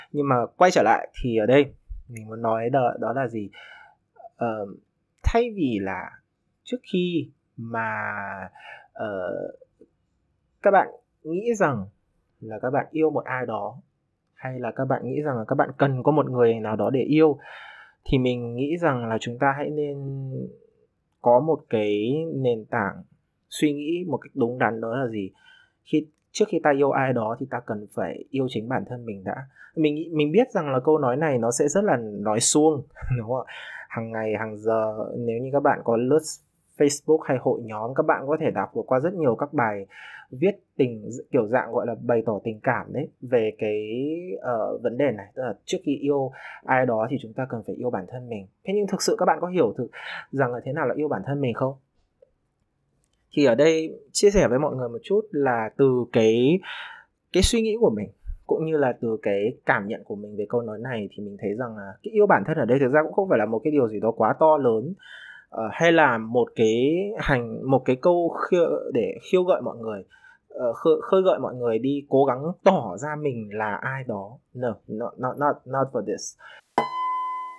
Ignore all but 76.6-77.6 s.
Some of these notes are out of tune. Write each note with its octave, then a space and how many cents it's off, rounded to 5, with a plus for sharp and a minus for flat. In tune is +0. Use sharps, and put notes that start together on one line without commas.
B5 +45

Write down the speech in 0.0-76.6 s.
nhưng mà quay trở lại thì ở đây mình muốn nói đó, đó là gì uh, thay vì là trước khi mà uh, các bạn nghĩ rằng là các bạn yêu một ai đó hay là các bạn nghĩ rằng là các bạn cần có một người nào đó để yêu thì mình nghĩ rằng là chúng ta hãy nên có một cái nền tảng suy nghĩ một cách đúng đắn đó là gì? Khi trước khi ta yêu ai đó thì ta cần phải yêu chính bản thân mình đã. Mình mình biết rằng là câu nói này nó sẽ rất là nói suông đúng không ạ? Hàng ngày hàng giờ nếu như các bạn có lướt Facebook hay hội nhóm các bạn có thể đọc được qua rất nhiều các bài viết tình kiểu dạng gọi là bày tỏ tình cảm đấy về cái uh, vấn đề này. Tức là trước khi yêu ai đó thì chúng ta cần phải yêu bản thân mình. Thế nhưng thực sự các bạn có hiểu thực rằng là thế nào là yêu bản thân mình không? Thì ở đây chia sẻ với mọi người một chút là từ cái cái suy nghĩ của mình cũng như là từ cái cảm nhận của mình về câu nói này thì mình thấy rằng là cái yêu bản thân ở đây thực ra cũng không phải là một cái điều gì đó quá to lớn. Uh, hay là một cái hành một cái câu khiêu, để khiêu gợi mọi người uh, khơi, khơi gợi mọi người đi cố gắng tỏ ra mình là ai đó. No not not not, not for this.